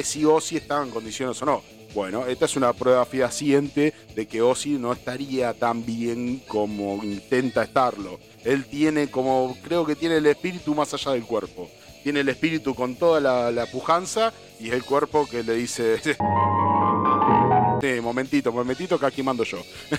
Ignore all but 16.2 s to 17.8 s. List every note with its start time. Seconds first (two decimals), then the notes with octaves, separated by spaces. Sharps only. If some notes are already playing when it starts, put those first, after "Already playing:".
Already playing: G2 E3 G#3 G#5 A#5
16.36 A#5 C6
16.58 B5 C#6
16.74 C#6
16.81 C6 D6
17.05 C6 D6
17.21 A5
17.28 E2 B2 G#3 G#5 A#5
17.51 F#5 G#5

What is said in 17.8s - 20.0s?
momentito, momentito, que aquí mando yo.